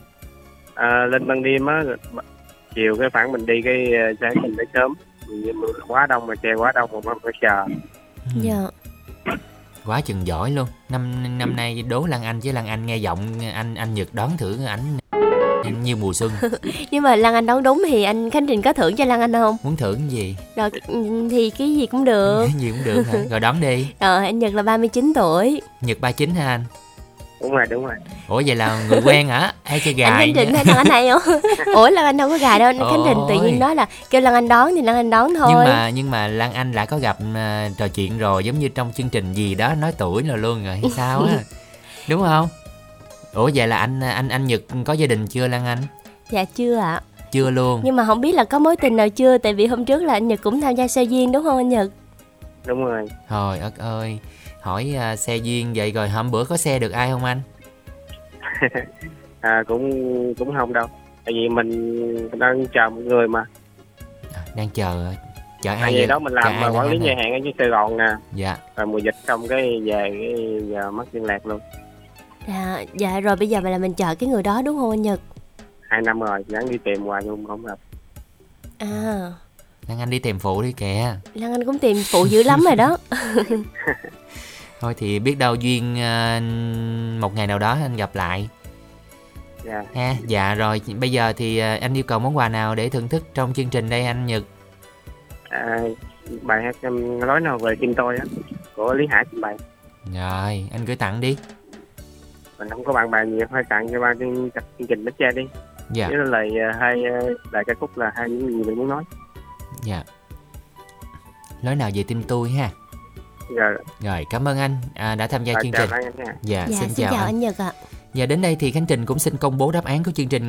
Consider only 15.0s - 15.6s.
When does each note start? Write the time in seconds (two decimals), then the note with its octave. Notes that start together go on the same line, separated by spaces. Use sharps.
15.13 G#4
15.22 A4
15.32 B4
15.41 C#5